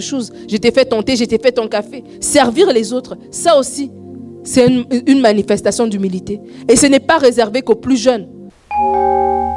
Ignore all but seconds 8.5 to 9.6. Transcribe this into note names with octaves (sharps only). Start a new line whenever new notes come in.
D#2 G#5
G5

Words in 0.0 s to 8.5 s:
chose, je t'ai fait ton thé, je t'ai fait ton café. Servir les autres, ça aussi, c'est une, manifestation d'humilité. Et ce n'est pas réservé qu'aux plus jeunes.